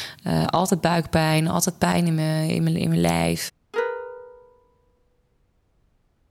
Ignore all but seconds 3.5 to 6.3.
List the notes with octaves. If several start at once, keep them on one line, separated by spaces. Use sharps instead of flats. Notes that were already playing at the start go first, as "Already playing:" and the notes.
G#4 A#4 B4